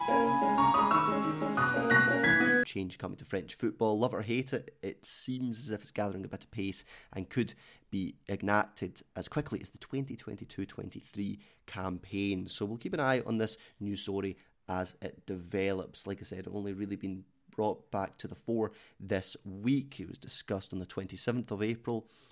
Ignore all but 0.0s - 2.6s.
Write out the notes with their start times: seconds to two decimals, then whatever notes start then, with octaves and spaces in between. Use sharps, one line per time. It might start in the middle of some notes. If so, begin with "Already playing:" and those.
Already playing: G#5 B5
0.08 A#3 C#4
0.25 C#3
0.41 G#3 C#4
0.58 C#3 A#5 C#6
0.74 G#3 C#4 B5 D#6
0.91 D#3 C#6 E6
1.07 G#3 C#4
1.24 D#3
1.41 G#3 C#4
1.57 B2 D#6 F#6
1.74 A#3 C#4
1.90 B2 F#6 A#6
2.07 A#3 C#4
2.23 E3 G#6 B6
2.40 B3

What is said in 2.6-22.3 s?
change coming to French football. Love or hate it, it seems as if it's gathering a bit of pace and could be enacted as quickly as the 2022 23 campaign. So we'll keep an eye on this new story as it develops. Like I said, only really been brought back to the fore this week. It was discussed on the 27th of April.